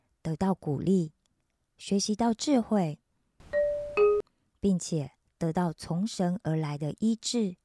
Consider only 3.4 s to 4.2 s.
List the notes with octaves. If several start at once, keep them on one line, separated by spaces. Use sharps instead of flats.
D5
G#4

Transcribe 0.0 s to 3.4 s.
得到鼓励，学习到智慧，